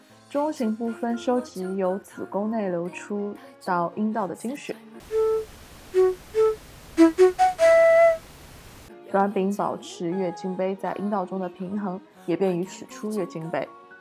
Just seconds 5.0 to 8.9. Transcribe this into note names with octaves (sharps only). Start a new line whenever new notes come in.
A4
F#4
A4
E4
F#4
F#5
E5